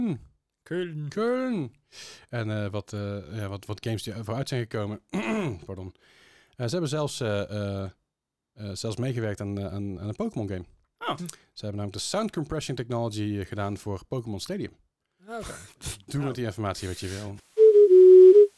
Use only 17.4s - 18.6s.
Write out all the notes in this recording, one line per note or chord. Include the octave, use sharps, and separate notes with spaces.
A4
G#4
F#4
G#4